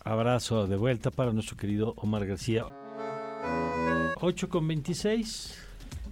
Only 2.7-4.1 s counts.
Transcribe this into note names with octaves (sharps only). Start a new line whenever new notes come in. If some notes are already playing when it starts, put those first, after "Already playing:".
Already playing: C#3
A3
A4
C#3
E2 B4
E2
C#5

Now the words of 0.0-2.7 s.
Abrazo de vuelta para nuestro querido Omar García.